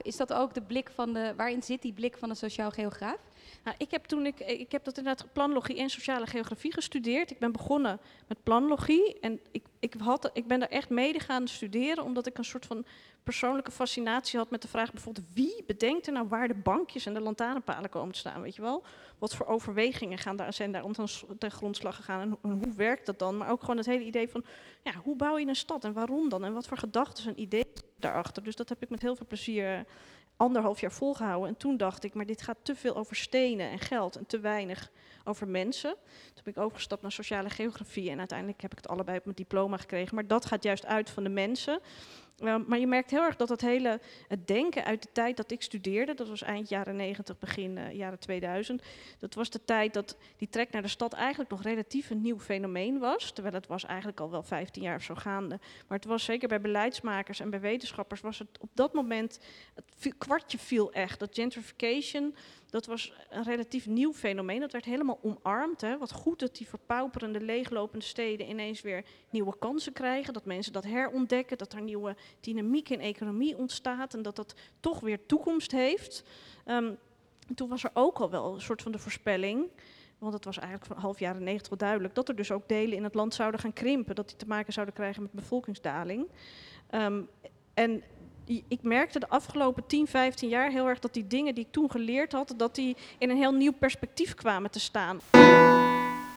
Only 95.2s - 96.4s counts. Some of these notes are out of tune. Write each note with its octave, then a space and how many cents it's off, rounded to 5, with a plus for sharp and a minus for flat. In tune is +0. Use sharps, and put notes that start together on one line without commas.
E3 +30 B3 +0 D4 +0